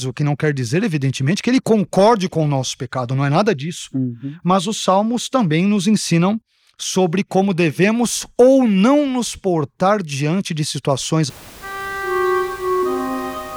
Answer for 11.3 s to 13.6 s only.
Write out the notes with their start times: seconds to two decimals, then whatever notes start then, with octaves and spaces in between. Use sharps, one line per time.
11.63 G4
12.02 F#4
12.58 F#4
12.85 C4 D#5